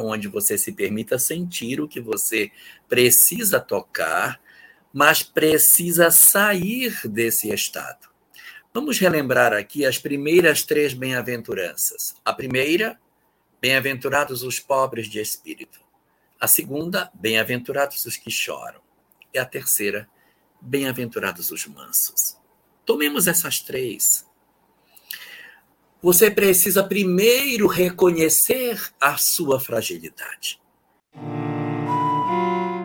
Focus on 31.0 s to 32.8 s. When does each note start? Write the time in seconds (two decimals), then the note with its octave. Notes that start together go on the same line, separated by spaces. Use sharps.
31.17 A#2 D3 D#3
31.87 B5
32.25 F#3 F4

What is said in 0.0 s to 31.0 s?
onde você se permita sentir o que você precisa tocar, mas precisa sair desse estado. Vamos relembrar aqui as primeiras três bem-aventuranças. A primeira, bem-aventurados os pobres de espírito. A segunda, bem-aventurados os que choram. E a terceira, bem-aventurados os mansos. Tomemos essas três você precisa primeiro reconhecer a sua fragilidade.